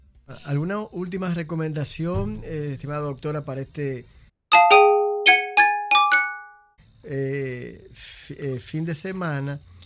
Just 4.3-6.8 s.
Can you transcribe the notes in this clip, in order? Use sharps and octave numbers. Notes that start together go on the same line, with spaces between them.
F5 A5 D#6
G#4 G5 D#6 D#7
F#5 G#6 C#7 D#7 G7
G#5 G#6 A6
G#5 D6
F#6 C#7